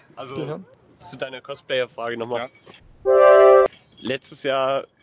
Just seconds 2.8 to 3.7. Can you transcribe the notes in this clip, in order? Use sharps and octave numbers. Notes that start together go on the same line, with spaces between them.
G4 C5 D5 E5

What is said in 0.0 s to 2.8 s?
also Die Herren? zu deiner Cosplayer-Frage nochmal.